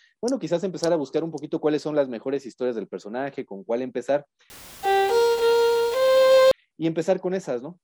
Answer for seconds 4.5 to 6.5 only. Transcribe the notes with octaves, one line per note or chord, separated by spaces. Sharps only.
G4
A#4
A#4
C5